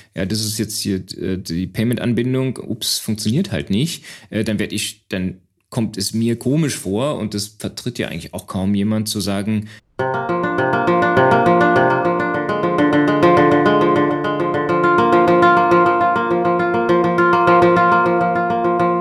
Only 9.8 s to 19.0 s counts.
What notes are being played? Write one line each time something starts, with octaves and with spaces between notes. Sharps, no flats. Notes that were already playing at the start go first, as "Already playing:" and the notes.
C3
A#3
F3
D4
C3
A#3
F3
D4
C3
A#3
F3
D4
C3
A#3
F3
D4
D3
G#3
F3
D3
D3
G#3
F3
D3
D3
G#3
F3
D3
D3
G#3
F3
D3
F3
F4
A#3
F3
F3
F4
A#3
F3
F3
F4
A#3
F3
F3
F4
A#3
F3
F3
F4
A#3
F3
F3
F4
A#3
F3
F3
F4
A#3
F3
F3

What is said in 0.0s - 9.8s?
ja, das ist jetzt hier äh, die Payment-Anbindung, ups, funktioniert halt nicht, äh, dann werde ich, dann kommt es mir komisch vor und das vertritt ja eigentlich auch kaum jemand zu sagen,